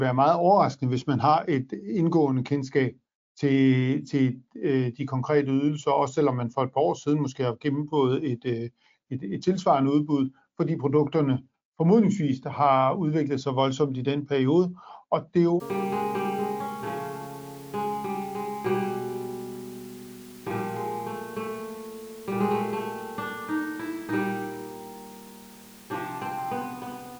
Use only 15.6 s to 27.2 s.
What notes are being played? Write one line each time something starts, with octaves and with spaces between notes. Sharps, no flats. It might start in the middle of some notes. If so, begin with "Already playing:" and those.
Already playing: C#3 A#3
G3
G#3
G3
G#3
C#4
C#3 F3 A3
G#3
G3
G#3
B2 G3
A#2 F3 G3
G#3
A3
A3
A#2 G3
G#3
A3
A3
D4
D#4
E4
A#2 G3 D#4
C3 F3 D4
C4
B3
B3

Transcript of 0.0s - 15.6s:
være meget overraskende, hvis man har et indgående kendskab til, til øh, de konkrete ydelser, også selvom man for et par år siden måske har gennemgået et, øh, et, et tilsvarende udbud, fordi produkterne formodningsvis har udviklet sig voldsomt i den periode. Og det er jo